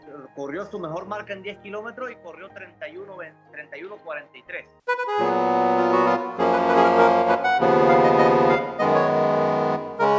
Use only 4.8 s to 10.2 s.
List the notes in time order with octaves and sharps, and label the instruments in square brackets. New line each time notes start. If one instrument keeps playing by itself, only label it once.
[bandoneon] B4
B4
G#4
A#2 F#3 B3
F4
F#4
F4
F#2 F3 A#3 C#4 G#4
B4
B4
G#4
A#4
A#4
B4
F#5
D#2 C#3 F3 B3
F5
D#5
D#5
F5
F#2 D#3 G#3 B3 D#5
C#5
C#3 G#3 C#4 A#4